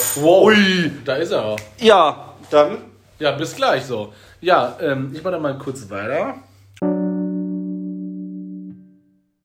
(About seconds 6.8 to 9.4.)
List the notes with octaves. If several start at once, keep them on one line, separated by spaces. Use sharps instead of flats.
F#3 D4